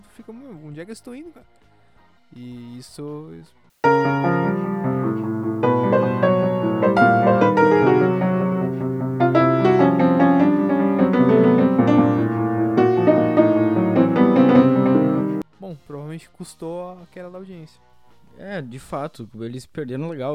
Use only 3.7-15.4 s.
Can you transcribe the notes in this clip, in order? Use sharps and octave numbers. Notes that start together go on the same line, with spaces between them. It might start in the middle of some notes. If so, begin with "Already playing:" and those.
C#3 A#4
C#3
F3
G3
G3
C3
A2
A2
A2
B2 B4
G3
C5
B2
F#3 C#5
F#3
A2
G3 C5
F5
A#2
G3 C5
D#3 B4
A#4
D#3
G#4
C3 F#4
F#3
F#3
F#3
C3
C3
C3
C3 F4
E4
C3
G3
F#4
F3 C#4
F3 C4
F3 C#4
G3 D4
G3
C#4
G3
F#3 C4
B3
C3
A3
F#3
B3
G3 C4
A#2
D4
A#2
A2
A2
A2
A#2 F#4
F3
D#4
A#2
A2 D#4
A2
F#3
E3 C4
G3 B3
C#3 C4
B3
C3 C4
G3
C4
D#3
G3